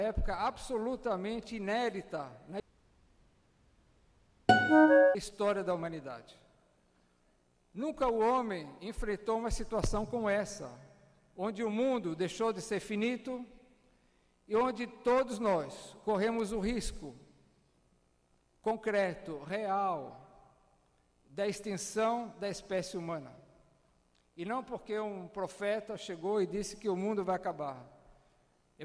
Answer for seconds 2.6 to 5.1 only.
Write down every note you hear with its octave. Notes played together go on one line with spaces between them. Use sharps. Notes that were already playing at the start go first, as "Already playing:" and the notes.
F#5
D#4
C#5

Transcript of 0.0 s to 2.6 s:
época absolutamente inédita na